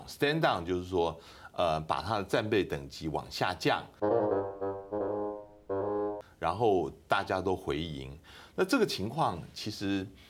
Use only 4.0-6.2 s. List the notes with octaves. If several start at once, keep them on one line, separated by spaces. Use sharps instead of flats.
G#2
A#2
G#2
G2
G2
G#2
G2
G#2
G2
G#2